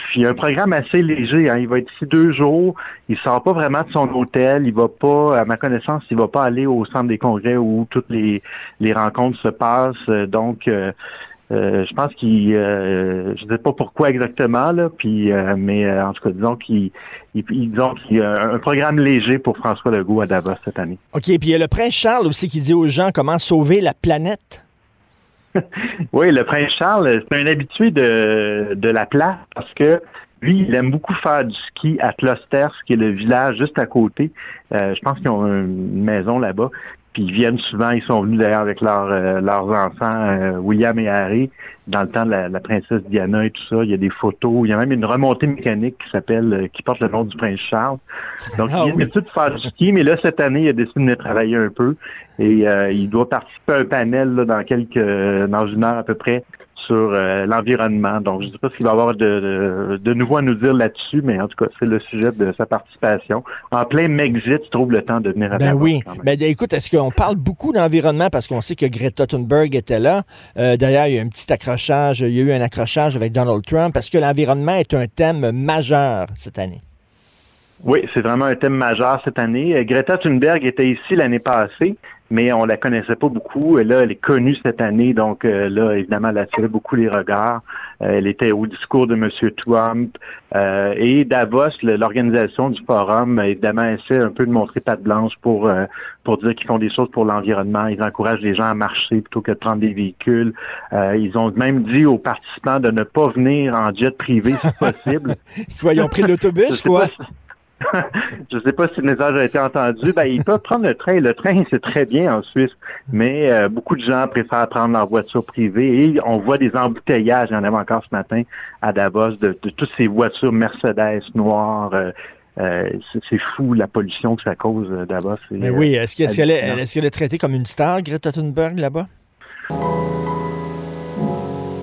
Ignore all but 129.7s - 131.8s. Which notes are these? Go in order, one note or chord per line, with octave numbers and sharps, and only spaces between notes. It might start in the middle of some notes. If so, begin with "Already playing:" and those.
Already playing: E2 C#3 E3 G3
B5
B5
F#2 C#3 F#3